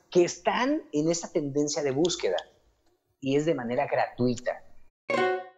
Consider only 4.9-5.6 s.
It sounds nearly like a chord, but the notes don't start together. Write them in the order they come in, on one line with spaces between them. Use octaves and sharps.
C#5 C5 F#4